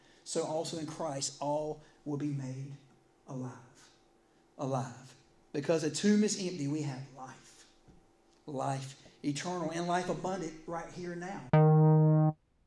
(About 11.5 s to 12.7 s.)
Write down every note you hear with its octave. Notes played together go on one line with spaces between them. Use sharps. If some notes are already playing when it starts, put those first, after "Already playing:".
D#3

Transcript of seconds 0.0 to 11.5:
so also in Christ all will be made alive. Alive. Because the tomb is empty, we have life. Life eternal and life abundant right here and now.